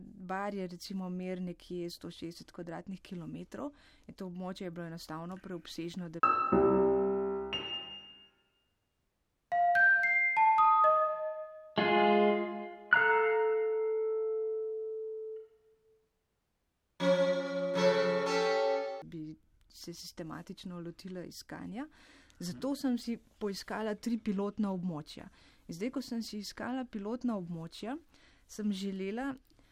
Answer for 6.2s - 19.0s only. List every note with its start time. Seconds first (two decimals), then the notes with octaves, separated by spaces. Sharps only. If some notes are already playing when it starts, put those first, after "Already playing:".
6.23 E6
6.52 C2
7.53 F7
9.52 F5
9.75 G6
10.03 C7
10.37 A5
10.58 D#6
10.84 D#5
11.78 G#3 F4 G#4 F#6
12.93 A4 F5 A#5 F#6
17.00 F3 C#4
17.74 C#3 F3 A4
18.26 C#4 G4 A4